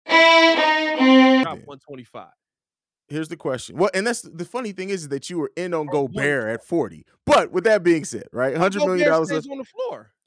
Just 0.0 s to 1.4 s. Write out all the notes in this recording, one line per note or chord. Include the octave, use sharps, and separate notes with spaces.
E4
D#4
C4